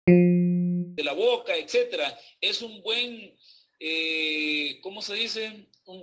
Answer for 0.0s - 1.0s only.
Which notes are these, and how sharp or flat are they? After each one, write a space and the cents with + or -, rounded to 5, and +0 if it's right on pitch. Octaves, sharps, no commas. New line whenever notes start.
F3 +20